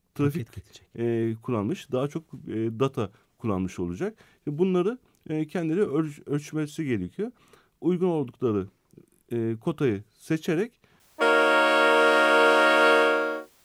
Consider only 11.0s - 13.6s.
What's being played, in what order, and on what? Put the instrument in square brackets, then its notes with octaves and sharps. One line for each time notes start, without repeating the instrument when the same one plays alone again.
[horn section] A#3 D#4 F#4 A#4 C#5